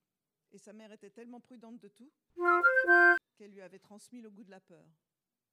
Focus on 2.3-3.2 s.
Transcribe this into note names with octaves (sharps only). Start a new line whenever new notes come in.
F4
F6
E6
C5 F6
G6
F4 G6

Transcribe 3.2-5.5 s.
qu'elle lui avait transmis le goût de la peur.